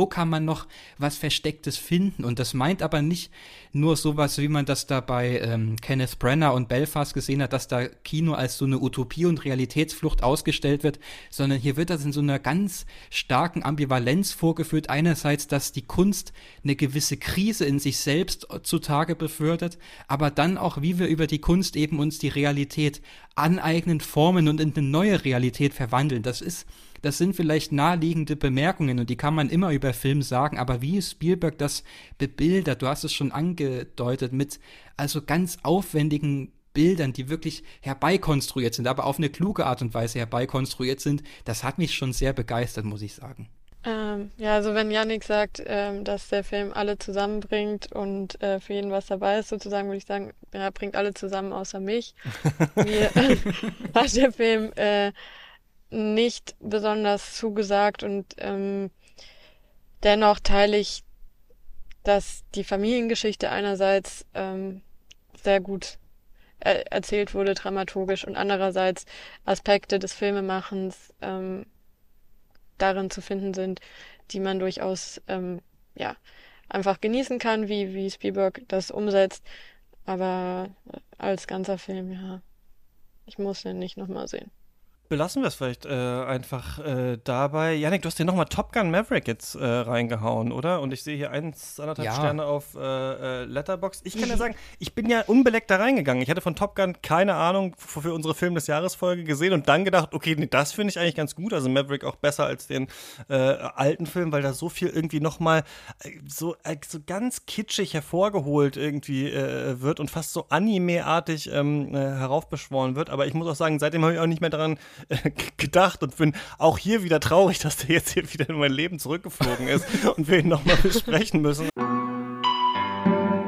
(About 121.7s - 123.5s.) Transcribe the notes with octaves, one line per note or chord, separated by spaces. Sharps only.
B2 B3 C#6
B5
G2
G3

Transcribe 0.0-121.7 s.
Wo kann man noch was Verstecktes finden? Und das meint aber nicht nur sowas, wie man das da bei ähm, Kenneth Brenner und Belfast gesehen hat, dass da Kino als so eine Utopie und Realitätsflucht ausgestellt wird, sondern hier wird das in so einer ganz starken Ambivalenz vorgeführt. Einerseits, dass die Kunst eine gewisse Krise in sich selbst zutage befördert, aber dann auch, wie wir über die Kunst eben uns die Realität aneignen, formen und in eine neue Realität verwandeln. Das ist, das sind vielleicht naheliegende Bemerkungen und die kann man immer über Film sagen, aber wie Spielberg das bebildert, du hast es schon angedeutet, mit also ganz aufwendigen Bildern, die wirklich herbeikonstruiert sind, aber auf eine kluge Art und Weise herbeikonstruiert sind, das hat mich schon sehr begeistert, muss ich sagen. Ähm, ja, also wenn Yannick sagt, ähm, dass der Film alle zusammenbringt und äh, für jeden was dabei ist, sozusagen, würde ich sagen, er bringt alle zusammen außer mich. Mir hat der Film äh, nicht besonders zugesagt und ähm, dennoch teile ich, dass die Familiengeschichte einerseits ähm, sehr gut er erzählt wurde, dramaturgisch, und andererseits Aspekte des Filmemachens ähm, darin zu finden sind, die man durchaus ähm, ja einfach genießen kann, wie wie Spielberg das umsetzt. Aber als ganzer Film, ja, ich muss den nicht nochmal sehen belassen wir es vielleicht äh, einfach äh, dabei. Janik, du hast dir nochmal Top Gun Maverick jetzt äh, reingehauen, oder? Und ich sehe hier eins, anderthalb ja. Sterne auf äh, äh, Letterbox. Ich kann ja sagen, ich bin ja unbeleckt da reingegangen. Ich hatte von Top Gun keine Ahnung für unsere Film des Jahres Folge gesehen und dann gedacht, okay, nee, das finde ich eigentlich ganz gut. Also Maverick auch besser als den äh, alten Film, weil da so viel irgendwie nochmal so, so ganz kitschig hervorgeholt irgendwie wird und fast so anime-artig ähm, heraufbeschworen wird. Aber ich muss auch sagen, seitdem habe ich auch nicht mehr daran gedacht und bin auch hier wieder traurig, dass der jetzt hier wieder in mein Leben zurückgeflogen ist und wir ihn nochmal besprechen müssen.